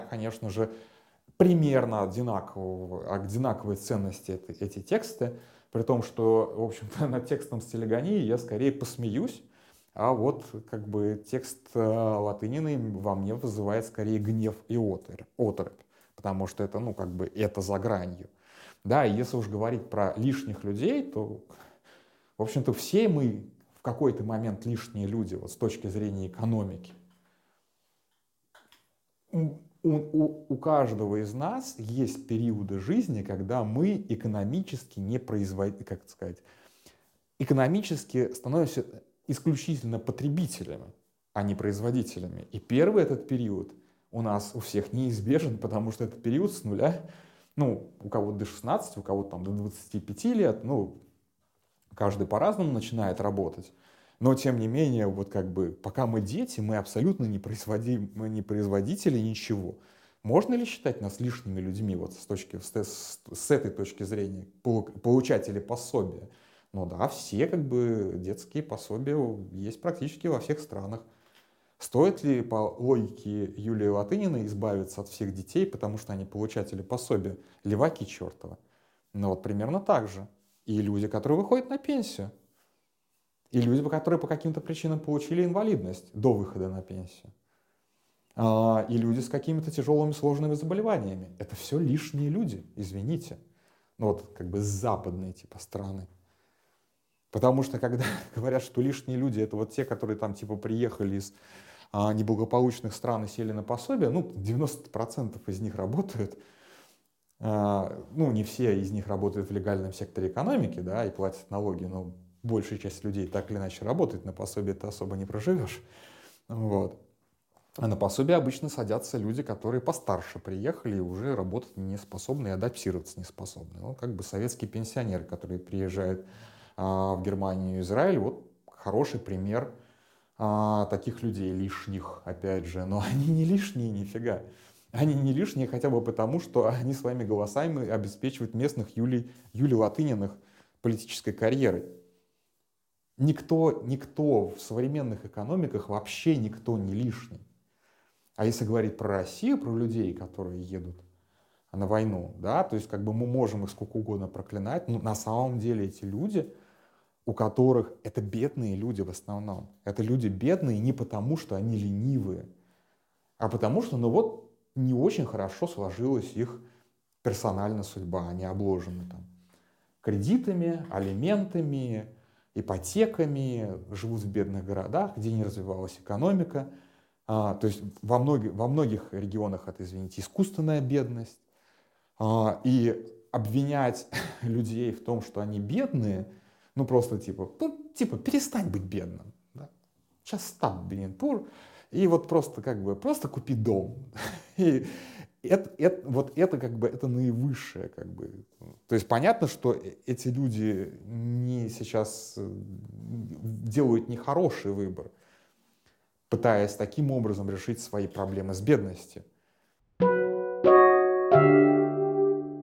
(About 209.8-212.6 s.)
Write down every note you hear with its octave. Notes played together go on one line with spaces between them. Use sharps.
F#3 B4
F#4 C#5 D#5
D3 G4 E5 F5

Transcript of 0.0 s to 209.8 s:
конечно же, примерно одинакового, одинаковой ценности это, эти тексты, при том, что, в общем-то, над текстом стилегонии я скорее посмеюсь, а вот как бы текст э, латыниный во мне вызывает скорее гнев и оторопь, потому что это, ну, как бы, это за гранью. Да, если уж говорить про лишних людей, то, в общем-то, все мы какой-то момент лишние люди, вот с точки зрения экономики. У, у, у каждого из нас есть периоды жизни, когда мы экономически не производим, как сказать, экономически становимся исключительно потребителями, а не производителями. И первый этот период у нас у всех неизбежен, потому что это период с нуля ну, у кого-то до 16, у кого-то там до 25 лет, ну, каждый по-разному начинает работать. Но, тем не менее, вот как бы, пока мы дети, мы абсолютно не, производим, не производители ничего. Можно ли считать нас лишними людьми вот с, точки, с, с, этой точки зрения, получатели пособия? Ну да, все как бы детские пособия есть практически во всех странах. Стоит ли по логике Юлии Латыниной избавиться от всех детей, потому что они получатели пособия? Леваки чертова. Ну вот примерно так же. И люди, которые выходят на пенсию. И люди, которые по каким-то причинам получили инвалидность до выхода на пенсию. А, и люди с какими-то тяжелыми сложными заболеваниями. Это все лишние люди, извините. Ну вот как бы западные типа страны. Потому что когда говорят, что лишние люди это вот те, которые там типа приехали из а, неблагополучных стран и сели на пособие, ну 90% из них работают. А, ну не все из них работают в легальном секторе экономики, да, и платят налоги, но большая часть людей так или иначе работает на пособие, ты особо не проживешь. Вот. А на пособие обычно садятся люди, которые постарше приехали и уже работать не способны и адаптироваться не способны. Ну, как бы советские пенсионеры, которые приезжают а, в Германию и Израиль, вот хороший пример а, таких людей лишних, опять же. Но они не лишние нифига. Они не лишние хотя бы потому, что они своими голосами обеспечивают местных Юлий, Юлий Латыниных политической карьерой. Никто, никто в современных экономиках, вообще никто не лишний. А если говорить про Россию, про людей, которые едут на войну, да, то есть как бы мы можем их сколько угодно проклинать, но на самом деле эти люди– у которых это бедные люди в основном. Это люди бедные не потому, что они ленивые, а потому что, ну вот, не очень хорошо сложилась их персональная судьба. Они обложены там кредитами, алиментами, ипотеками, живут в бедных городах, где не развивалась экономика. А, то есть во, многих, во многих регионах это, извините, искусственная бедность. А, и обвинять людей в том, что они бедные– ну просто типа, ну типа перестань быть бедным. Да? Stop being poor. И вот просто как бы, просто купи дом. И это, это, вот это как бы, это наивысшее как бы. То есть понятно, что э, эти люди не сейчас э, делают нехороший выбор, пытаясь таким образом решить свои проблемы с бедностью.